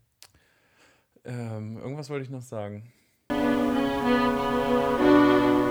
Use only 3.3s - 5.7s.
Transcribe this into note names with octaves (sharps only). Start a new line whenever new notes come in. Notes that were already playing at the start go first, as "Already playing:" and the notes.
Already playing: C#3 B3 D4
C#3 C#4
B3
B3
B2 D4 F#4